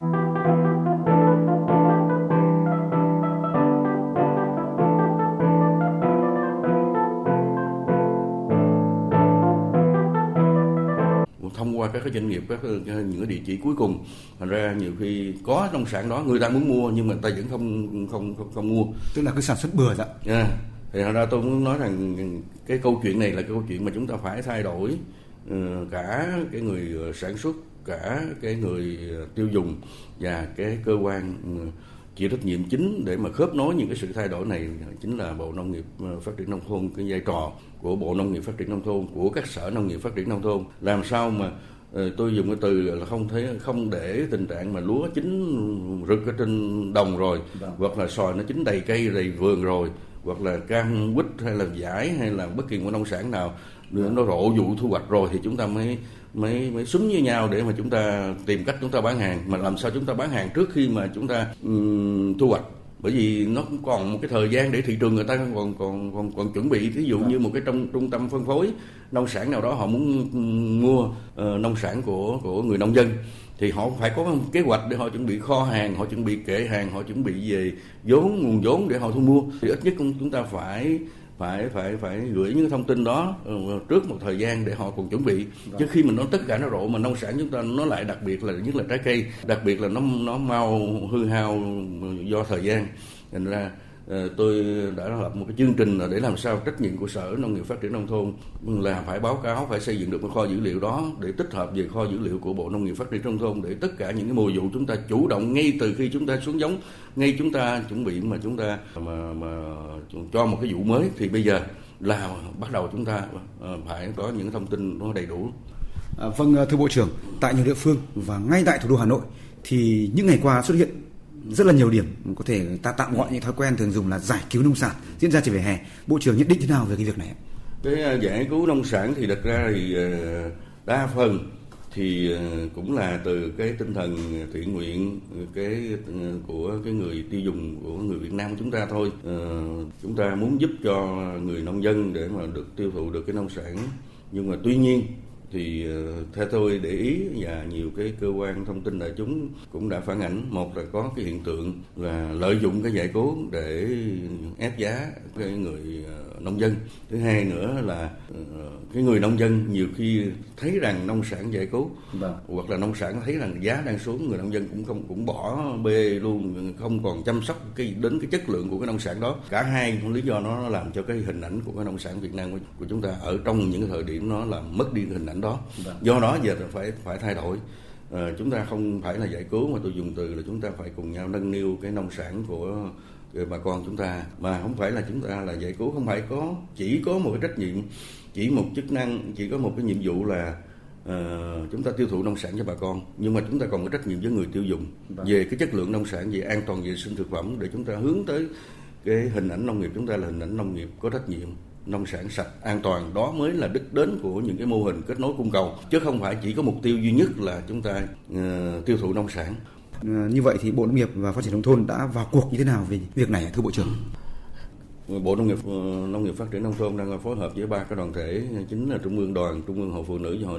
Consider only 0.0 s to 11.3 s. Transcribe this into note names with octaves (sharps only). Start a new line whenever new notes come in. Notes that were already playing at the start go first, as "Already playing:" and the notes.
Already playing: E3 B3 E4
G4
G4
E3 B3 E4 F4
G4
F4
E3 A3 D4 A4
A4
B4
F4
E3 A3 D4 F4
F4
G4
B4
E3 G3 D4 C5
F5
E5
E3 G3 D4 E5
E5
E5
D3 G3 B3 D4 D5
G4
D3 G3 B3 D4 F4
G4
E4
E3 A3 D4 F4
G4
A4
E3 A3 D4 B4
D5
F5
F3 B3 E4 E5
D5
D5
C5
F3 B3 E4 B4
A4
C3 F3 A3 B4
C5
C3 F3 A3 B4
A2 E3 A3 D4
A2 E3 A3 D4 A4
F4
E3 B3 E4 F4
G4
A4
E3 B3 E4 E5
D5
E5
D5
E3 A3 C4 E4 C5
D5